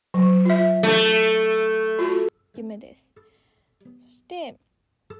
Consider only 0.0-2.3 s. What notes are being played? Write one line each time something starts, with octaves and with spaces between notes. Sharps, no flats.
F#3
F4 E5
A3
F4 F#4 A4